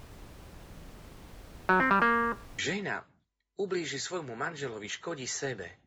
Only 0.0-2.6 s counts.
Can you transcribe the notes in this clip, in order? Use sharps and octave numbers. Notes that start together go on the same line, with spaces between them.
F#3
C4
G3
A#3